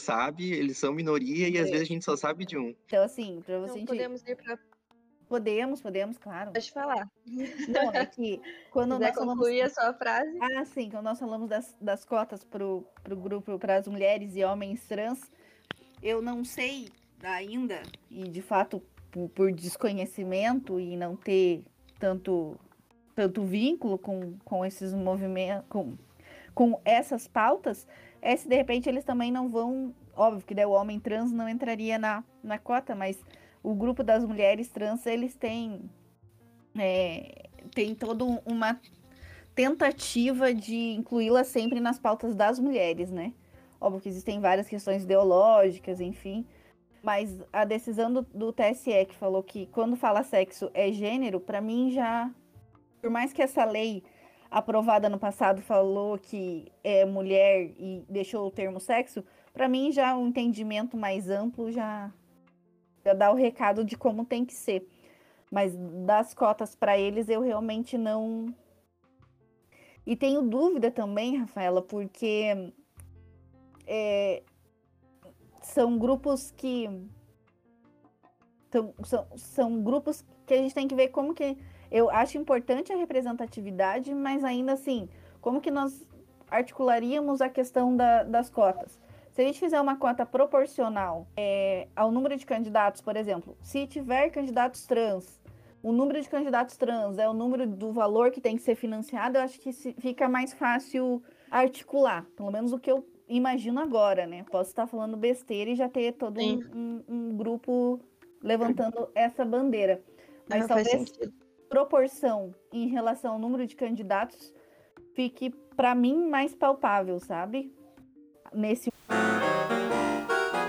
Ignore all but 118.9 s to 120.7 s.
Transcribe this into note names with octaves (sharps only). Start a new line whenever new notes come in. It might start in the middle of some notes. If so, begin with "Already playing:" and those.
A2 F#3 A3 B3 C4 F4
D#3 F#3 G3 D#4 C5 C#5
E3 F#3 G3 A#3
D2 G3 F4 A#4
E4 F#4 G4 A#4
F3 G3 B3 G#4